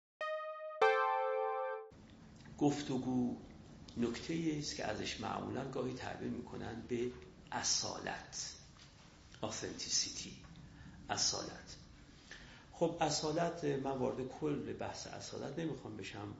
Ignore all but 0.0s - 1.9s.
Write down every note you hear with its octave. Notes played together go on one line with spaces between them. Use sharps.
D#5
A4 C5 G5 D6